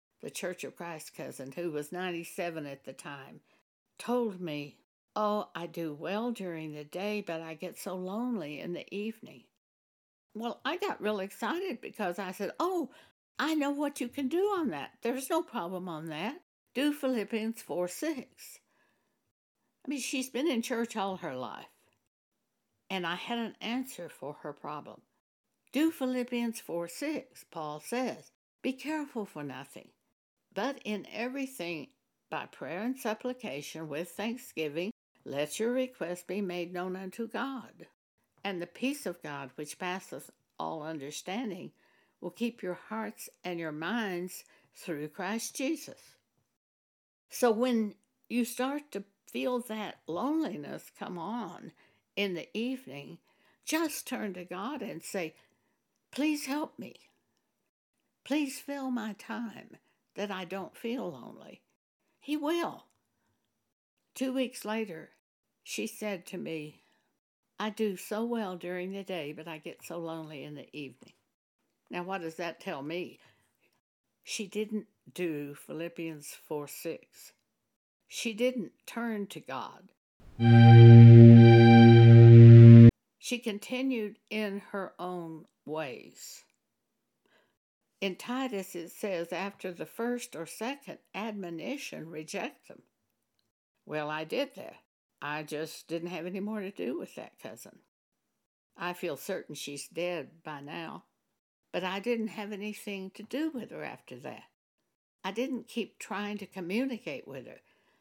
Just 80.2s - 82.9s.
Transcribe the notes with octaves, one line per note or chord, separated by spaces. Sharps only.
A#2 G5
G5
A#2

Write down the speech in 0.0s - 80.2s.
the Church of Christ cousin, who was 97 at the time, told me, Oh, I do well during the day, but I get so lonely in the evening. Well, I got real excited because I said, Oh, I know what you can do on that. There's no problem on that. Do Philippians 4 6. I mean, she's been in church all her life. And I had an answer for her problem. Do Philippians 4 6. Paul says, Be careful for nothing, but in everything, by prayer and supplication with thanksgiving, let your requests be made known unto God and the peace of God, which passeth all understanding, will keep your hearts and your minds through Christ Jesus. So when you start to feel that loneliness come on in the evening, just turn to God and say, Please help me. Please fill my time that I don't feel lonely. He will. Two weeks later, she said to me, I do so well during the day, but I get so lonely in the evening. Now, what does that tell me? She didn't do Philippians 4 6. She didn't turn to God.